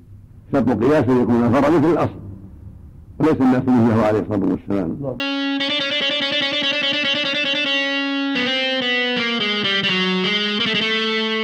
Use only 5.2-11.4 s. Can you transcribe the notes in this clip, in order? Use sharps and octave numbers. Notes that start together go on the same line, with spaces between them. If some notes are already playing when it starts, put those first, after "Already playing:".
Already playing: C#4
C#4
D4
C#4
D4
C#4
D4
C#4
D4
C#4
D4
C#4
D4
C#4
D4
C#4
D4
C#4
D4
C#4
D4
C#4
B3
C4
B3
A#3
G#3
G3
G3
F#3
G#3
A#3
A3
G#3
A3